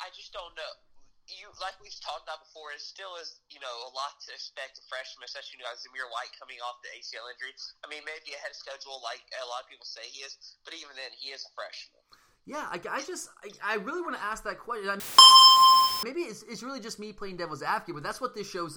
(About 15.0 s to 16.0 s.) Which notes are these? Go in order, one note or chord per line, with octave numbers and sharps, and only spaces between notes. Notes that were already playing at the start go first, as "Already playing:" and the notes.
C6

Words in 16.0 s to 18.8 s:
Maybe it's, it's really just me playing devil's advocate, but that's what this show is